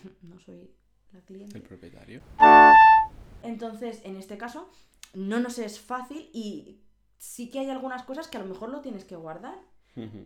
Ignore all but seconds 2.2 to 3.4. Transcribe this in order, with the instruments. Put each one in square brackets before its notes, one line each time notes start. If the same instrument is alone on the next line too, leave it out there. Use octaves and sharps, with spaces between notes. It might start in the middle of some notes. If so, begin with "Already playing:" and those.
[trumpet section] A3 D4 F#4 A5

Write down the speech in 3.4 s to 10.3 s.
Entonces, en este caso, no nos es fácil y sí que hay algunas cosas que a lo mejor lo tienes que guardar.